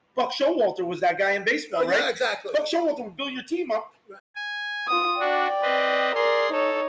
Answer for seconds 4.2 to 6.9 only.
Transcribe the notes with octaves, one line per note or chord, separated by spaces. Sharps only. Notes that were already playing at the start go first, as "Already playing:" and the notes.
G#5
F4 D#6
D4 F#4 D5 G5
C4 B4 D#5
G#4 A#4 D5 C6
D#4 A4 C#5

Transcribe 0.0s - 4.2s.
Buck Showalter was that guy in baseball, Oh, yeah, right? exactly. Buck Showalter would build your team up, Right.